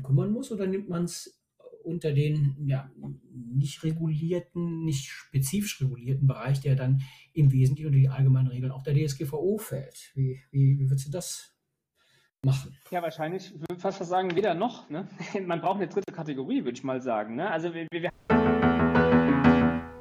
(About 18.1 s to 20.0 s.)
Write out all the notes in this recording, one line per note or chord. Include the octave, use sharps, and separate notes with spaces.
E2 A3 A4
E2
E2
E2
E2 B3 B4
E2
C#3
E2
E2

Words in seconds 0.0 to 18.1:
kümmern muss? Oder nimmt man es unter den ja, nicht regulierten, nicht spezifisch regulierten Bereich, der dann im Wesentlichen unter die allgemeinen Regeln auch der DSGVO fällt. Wie, wie, wie würdest du das machen? Ja, wahrscheinlich, ich würde fast sagen, weder noch. Ne? Man braucht eine dritte Kategorie, würde ich mal sagen. Ne? Also wir, wir